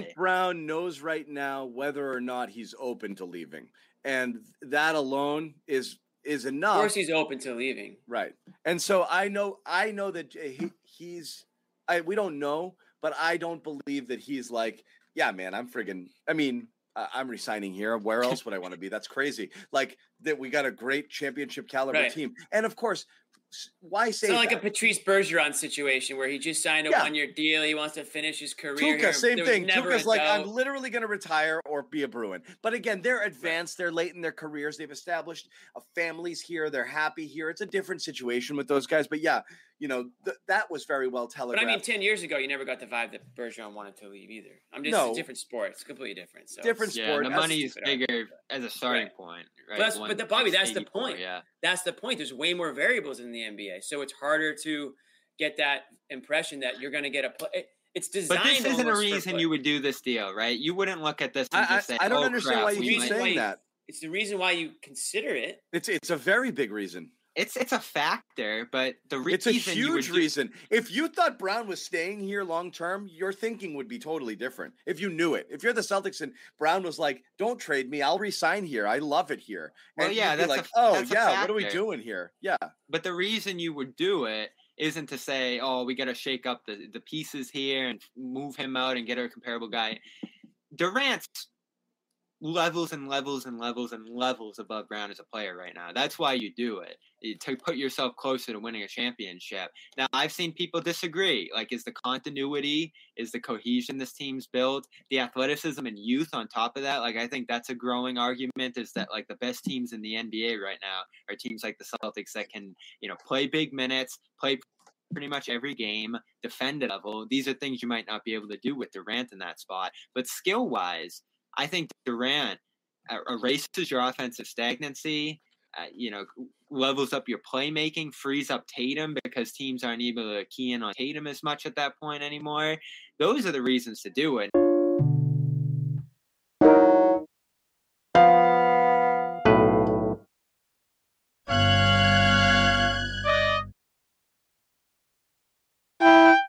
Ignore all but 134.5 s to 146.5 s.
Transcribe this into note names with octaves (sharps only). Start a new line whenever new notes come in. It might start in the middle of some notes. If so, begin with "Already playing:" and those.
D4 F4 C#5
B2 D3
F#3 D#4 E4 A#4
F3 B3 F5
B1 A2 B4
G1 C#4 C#5 F5 F#6 G#6
D5 D#5
E4 G5